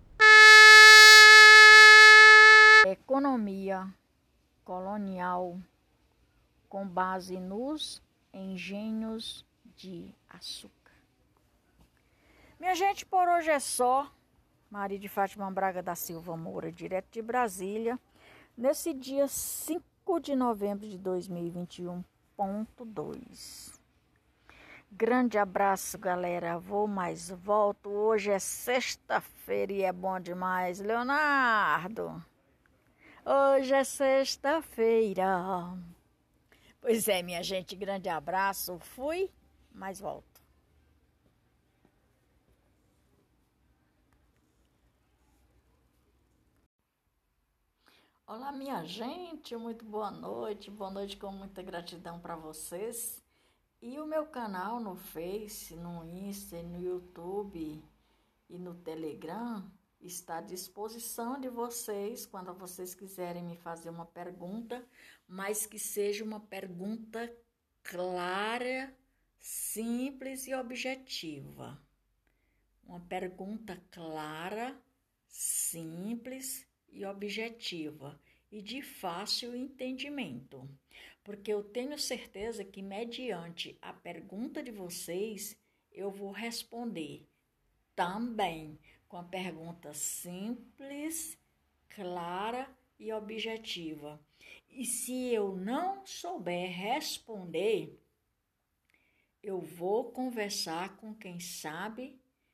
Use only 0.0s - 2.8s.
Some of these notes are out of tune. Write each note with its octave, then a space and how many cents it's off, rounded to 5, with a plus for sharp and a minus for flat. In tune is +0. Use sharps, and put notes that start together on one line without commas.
A4 -35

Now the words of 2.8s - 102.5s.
economia colonial com base nos engenhos de açúcar. Minha gente, por hoje é só. Maria de Fátima Braga da Silva Moura, direto de Brasília, nesse dia 5 de novembro de 2021.2. Grande abraço, galera. Vou mais volto. Hoje é sexta-feira e é bom demais, Leonardo. Hoje é sexta-feira. Pois é, minha gente, grande abraço. Fui, mas volto. Olá, minha gente, muito boa noite, boa noite com muita gratidão para vocês. E o meu canal no Face, no Insta, no YouTube e no Telegram está à disposição de vocês quando vocês quiserem me fazer uma pergunta, mas que seja uma pergunta clara, simples e objetiva. Uma pergunta clara, simples e objetiva e de fácil entendimento, porque eu tenho certeza que, mediante a pergunta de vocês, eu vou responder também com a pergunta simples, clara e objetiva. E se eu não souber responder, eu vou conversar com quem sabe